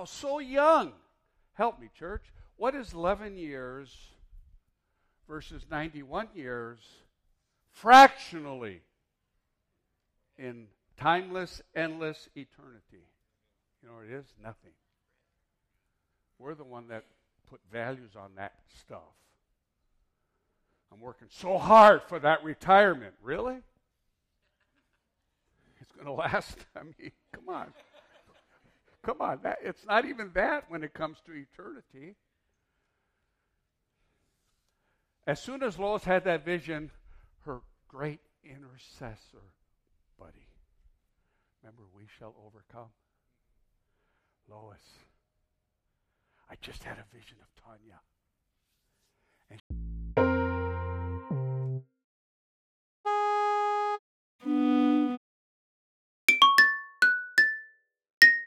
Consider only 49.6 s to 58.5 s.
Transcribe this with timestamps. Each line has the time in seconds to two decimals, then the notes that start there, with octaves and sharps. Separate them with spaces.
49.70 A1
50.17 F2 C4 A#4
51.31 C3
53.06 G#4
54.45 B3 D4
56.29 D7
56.42 C#6
56.58 A6
57.02 F#6
57.38 A6
58.22 A#6